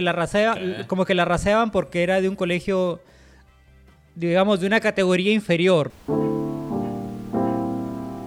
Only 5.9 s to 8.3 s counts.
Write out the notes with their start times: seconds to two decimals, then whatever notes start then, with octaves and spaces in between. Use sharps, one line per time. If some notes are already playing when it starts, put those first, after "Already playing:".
6.08 D3 A3 C4 E4
6.70 A#2 G3 D4
7.33 A#2 G3 C4 E4